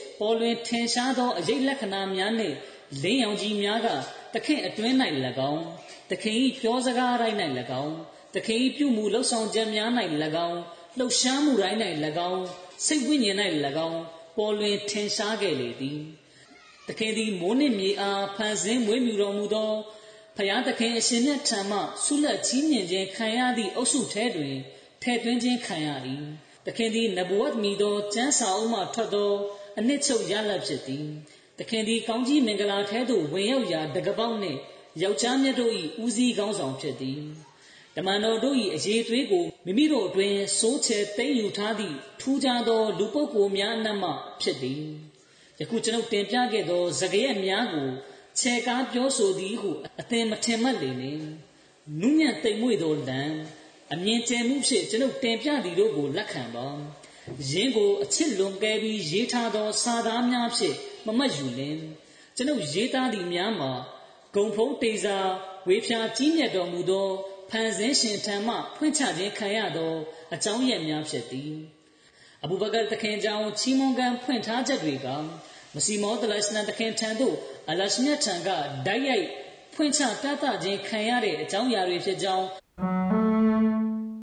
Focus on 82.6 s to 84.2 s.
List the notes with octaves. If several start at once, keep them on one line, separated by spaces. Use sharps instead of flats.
F#3
A3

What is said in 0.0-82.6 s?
ပေါ်လွင်ထင်ရှားသောအရေးလက္ခဏာများနှင့်လင်းရောင်ကြီးများကသခင်အတွင်း၌၎င်းသခင်၏ပြောစကားတိုင်း၌၎င်းသခင်၏ပြုမှုလှုပ်ဆောင်ချက်များ၌၎င်းလှုပ်ရှားမှုတိုင်း၌၎င်းစိတ်ဝိညာဉ်၌၎င်းပေါ်လွင်ထင်ရှားခဲ့လေသည်သခင်သည်မိုးနှင့်မြေအားဖန်ဆင်းမွေးမြူတော်မူသောဖယားသခင်အရှင်မြတ်ထံမှဆုလက်ချီးမြှင့်ခြင်းခံရသည့်အုပ်စုထဲတွင်ထထဲ့သွင်းခြင်းခံရ၏သခင်သည်နဘဝတ်မီသောကျမ်းစာအုပ်မှထွက်သောအနှစ်ချုပ်ရလတ်ဖြစ်သည်သခင်သည်ကောင်းကြီးမင်္ဂလာထဲသို့ဝင်ရောက်ရာတကပေါက်နှင့်ယောက်ျားမြတ်တို့၏ဦးစီးကောင်းဆောင်ဖြစ်သည်တမန်တော်တို့၏အရေးသွေးကိုမိမိတို့အတွင်စိုးချဲသိမ့်ယူထားသည့်ထူးခြားသော လူပုဂ္ဂိုလ်များအနက်မှဖြစ်သည်ယခုကျွန်ုပ်တင်ပြခဲ့သောဇဂရက်များကိုခြေကားပြောဆိုသည်ဟုအသင်မထင်မှတ်လေနှင့်နုညံ့တိမ်မွေ့သောလံအမြင်ကျယ်မှုဖြင့်ကျွန်ုပ်တင်ပြသည်တို့ကိုလက်ခံပါယင်းကိုအချစ်လွန်ကဲပြီးရေးထားသော စာသားများဖြင့်မမတ်ယူလင်ကျွန်ုပ်ရေးသားသည့်များမှာဂုံဖုံးတေစာဝေဖြာကြီးမြတ်တော်မူသောဖန်ဆင်းရှင်ထံမှဖွင့်ချခြင်းခံရသောအကြောင်းရများဖြစ်သည်အဘူဘကာတခင်ကြောင့်ချီးမွမ်းကံဖွင့်ထားချက်တွေကမစီမောဒလရှနတခင်ထံသို့အလရှမြတ်ထံကဓာတ်ရိုက်ဖွင့်ချတတ်တာခြင်းခံရတဲ့အကြောင်းအရာတွေဖြစ်ကြောင်း